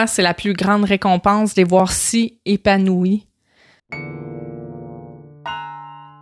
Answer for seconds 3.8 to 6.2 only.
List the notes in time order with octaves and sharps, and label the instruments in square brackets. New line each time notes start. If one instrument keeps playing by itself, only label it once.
[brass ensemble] E2 A#2 [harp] D3 [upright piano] C#7
[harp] G#5 C6 E6 [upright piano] A#5 F#6 F7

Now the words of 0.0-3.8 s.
c'est la plus grande récompense de les voir si épanouies